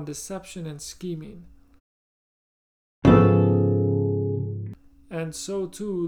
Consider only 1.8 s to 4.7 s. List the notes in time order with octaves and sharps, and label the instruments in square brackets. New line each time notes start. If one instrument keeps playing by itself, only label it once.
[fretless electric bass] G#2 F3 B3 [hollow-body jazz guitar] C#3 A4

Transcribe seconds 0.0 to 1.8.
deception and scheming,